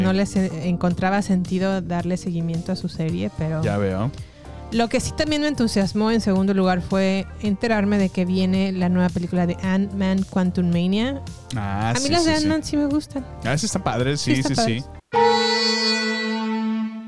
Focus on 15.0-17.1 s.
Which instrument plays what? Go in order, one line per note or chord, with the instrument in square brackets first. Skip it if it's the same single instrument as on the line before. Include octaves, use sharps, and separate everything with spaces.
[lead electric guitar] A3 [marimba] A#4 G#5 A#5 [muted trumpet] B4